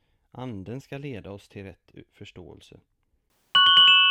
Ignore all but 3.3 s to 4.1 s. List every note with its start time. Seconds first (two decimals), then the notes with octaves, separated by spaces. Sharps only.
3.55 C#6 F#6 F#7
3.66 G7
3.77 F#7
3.88 E7